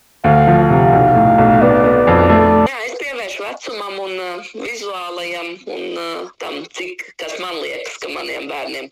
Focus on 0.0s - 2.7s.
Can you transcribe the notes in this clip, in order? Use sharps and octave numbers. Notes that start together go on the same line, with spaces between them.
D2 F5
F3
F5
C3
B1
A2
B1
B3 D5
B3
F2
A3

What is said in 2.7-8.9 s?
jā, es pievēršu vecumam un uh, vizuālajam un uh, tam, cik, kas man liekas, ka maniem bērniem